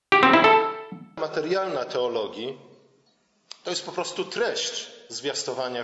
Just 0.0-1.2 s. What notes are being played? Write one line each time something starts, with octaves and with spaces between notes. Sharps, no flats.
G4
C4
E4
A4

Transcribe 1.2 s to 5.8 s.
materialna teologii to jest po prostu treść zwiastowania